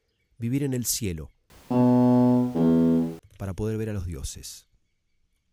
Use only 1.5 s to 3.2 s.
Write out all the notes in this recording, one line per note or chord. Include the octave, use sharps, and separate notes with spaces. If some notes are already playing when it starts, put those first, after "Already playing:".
B2
E2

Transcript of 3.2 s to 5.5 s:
para poder ver a los dioses.